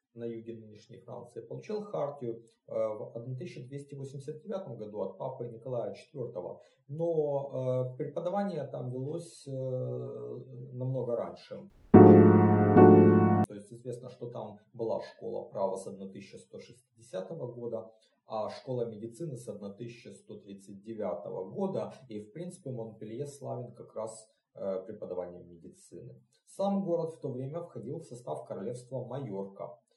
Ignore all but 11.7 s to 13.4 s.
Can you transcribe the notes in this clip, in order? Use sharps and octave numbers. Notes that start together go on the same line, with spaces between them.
G#2 F3 A3 D4 F#4
G#2 F3 A3 D4 F#4